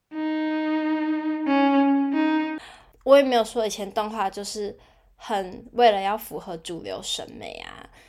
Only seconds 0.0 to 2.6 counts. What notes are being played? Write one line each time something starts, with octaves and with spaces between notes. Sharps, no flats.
D#4
C#4
D#4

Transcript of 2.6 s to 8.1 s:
我也没有说以前动画就是很为了要符合主流审美啊，